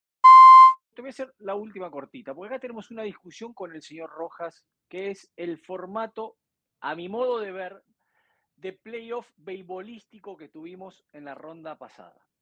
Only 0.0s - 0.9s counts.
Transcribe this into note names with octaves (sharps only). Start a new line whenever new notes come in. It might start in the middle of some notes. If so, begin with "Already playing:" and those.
C6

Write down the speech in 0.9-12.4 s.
Te voy a hacer la última cortita, porque acá tenemos una discusión con el señor Rojas, que es el formato, a mi modo de ver, de playoff beisbolístico que tuvimos en la ronda pasada.